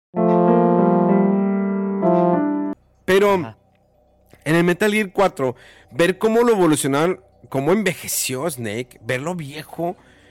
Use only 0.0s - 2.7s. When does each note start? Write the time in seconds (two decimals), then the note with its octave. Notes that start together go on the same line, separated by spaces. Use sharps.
0.16 F3 A3
0.48 A#3
0.78 G3
1.09 G3
2.02 F3 E4
2.33 D4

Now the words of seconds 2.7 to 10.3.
Pero Ajá. en el Metal Gear 4, ver cómo lo evolucionaron, cómo envejeció Snake, verlo viejo